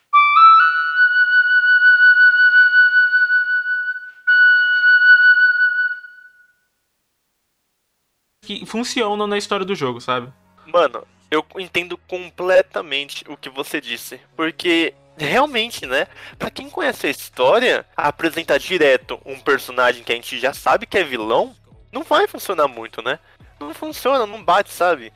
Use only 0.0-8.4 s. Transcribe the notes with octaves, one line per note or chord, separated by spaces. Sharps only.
D6
E6
F#6
F#6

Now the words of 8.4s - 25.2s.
que funcionam na história do jogo, sabe? Mano, eu entendo completamente o que você disse. Porque realmente, né? Pra quem conhece a história, apresentar direto um personagem que a gente já sabe que é vilão não vai funcionar muito, né? Não funciona, não bate, sabe?